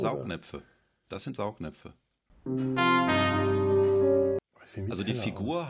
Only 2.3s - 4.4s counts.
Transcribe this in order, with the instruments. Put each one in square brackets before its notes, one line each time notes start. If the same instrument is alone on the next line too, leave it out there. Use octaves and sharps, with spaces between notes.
[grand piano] C3
[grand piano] F3 [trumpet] F4
[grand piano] G2 [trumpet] D#4
[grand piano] G3
G3
C#4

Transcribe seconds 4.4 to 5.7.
Wie Also die Teller Figur aus?